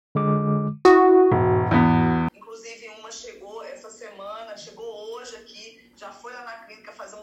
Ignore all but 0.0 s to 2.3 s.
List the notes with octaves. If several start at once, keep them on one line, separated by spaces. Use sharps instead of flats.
D3 G#3 D6
E4 F#4 D#6
E1 G#2
E2 B3